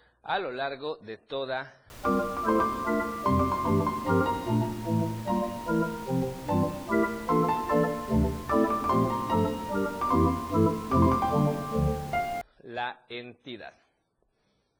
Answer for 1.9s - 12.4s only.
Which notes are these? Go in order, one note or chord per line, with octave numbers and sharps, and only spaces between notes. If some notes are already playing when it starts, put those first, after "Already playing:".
G3 C4 F4 A#4 D6
D6
A3 E4 A4 C5 C6
D6
A3 D4 F4 A#4 E5
F2 C3 G3 C6
D6
C6
G2 E3 A3 D4 G4 C6
C6
G2 F3 C4 G4 A#4 A#5
A#5
A#2 A3 D4
A2 E3 A3
G3 A#3 F4 A#5
E3 A3 E4 A#4
C3 F3 C4
G2 E3 G3 C4 F4 A5
A3 E4 G4 A#4 E5
E3 A#3 D4 F4 A4 C6
A5
E3 A#3 D4 A4 D5 C6
D2 C3 E3 A3 D4
A3 C4 E4 A4 D5 D6
D6
D6
A#2 F3 A3 C4 G4 C6
A#5
G2 F3 A3 D4 A4 A#5
G3 D4 G4 A#4
D6
F2 E3 A#3 E4 G4 C6
G2 E3 A3 E4 A4
F2 C3 F3 A3 E4 D6
C6
D6
G5
D3 G3 A#3 D4
D2 D3 F3
F5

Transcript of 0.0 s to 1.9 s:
a lo largo de toda